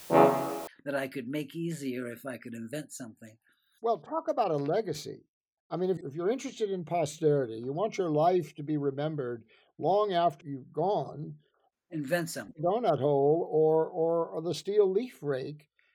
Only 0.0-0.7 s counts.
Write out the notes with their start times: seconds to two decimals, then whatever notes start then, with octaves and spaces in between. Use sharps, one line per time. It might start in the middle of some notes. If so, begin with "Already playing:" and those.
0.10 E2 C#3 F#3